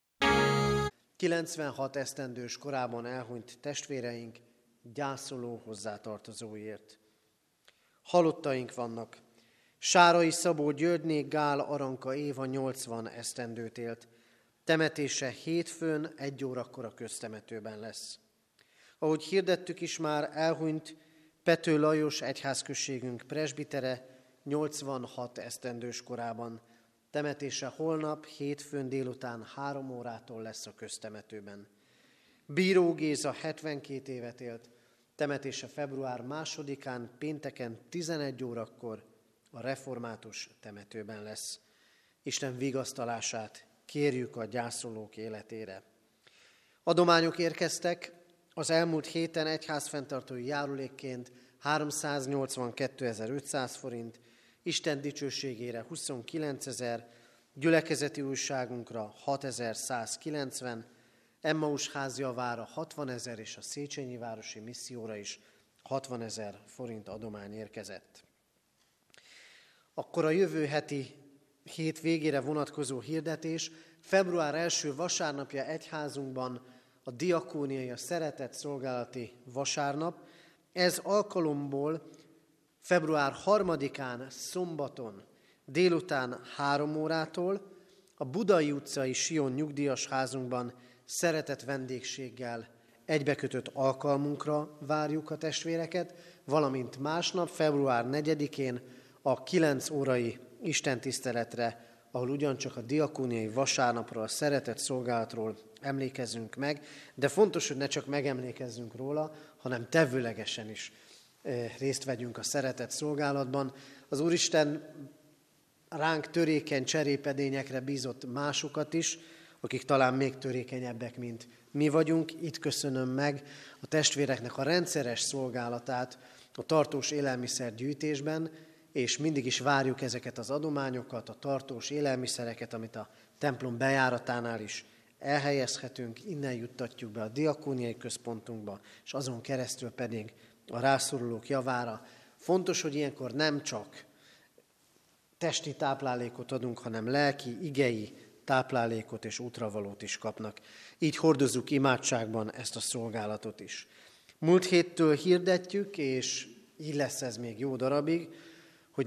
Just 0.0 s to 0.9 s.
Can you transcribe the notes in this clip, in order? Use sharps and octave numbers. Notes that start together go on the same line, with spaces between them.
C#2 A#3 C#4 G#4